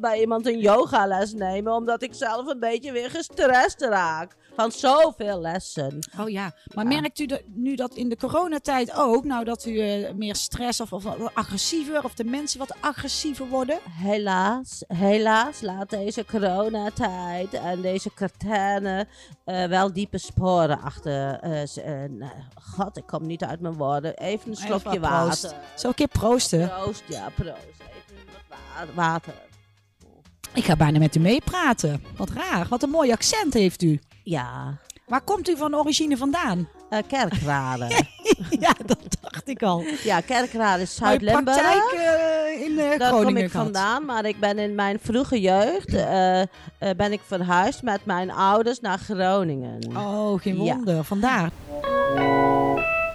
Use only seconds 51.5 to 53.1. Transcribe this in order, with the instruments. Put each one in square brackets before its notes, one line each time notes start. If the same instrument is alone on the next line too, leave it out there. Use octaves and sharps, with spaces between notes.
[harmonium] D3
[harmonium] B3 [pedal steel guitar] C#5
[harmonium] A#2 C#3
[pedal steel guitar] F#5 B5
E5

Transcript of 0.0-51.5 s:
bij iemand een yogales nemen, omdat ik zelf een beetje weer gestrest raak. Van zoveel lessen. Oh ja, maar merkt u dat, nu dat in de coronatijd ook, nou dat u eh, meer stress of, of wat agressiever, of de mensen wat agressiever worden? Helaas, helaas laat deze en deze quarantaine eh, wel diepe sporen achter. eh, eh, God, ik kom niet uit mijn woorden. Even een slokje Even proost. water. Zal ik een keer proosten? Proost, ja, proost. Even wat wa- water. Ik ga bijna met u meepraten. Wat raar, wat een mooi accent heeft u. Ja, Waar komt u van origine vandaan? kerkrade. ja, dat dacht ik al. ja, kerkrade is Zuid-Limburg. eh, in eh, Daar kom ik vandaan, maar ik ben in mijn vroege jeugd eh, ben ik verhuisd met mijn ouders naar Groningen. Oh, geen Ja. wonder. Vandaar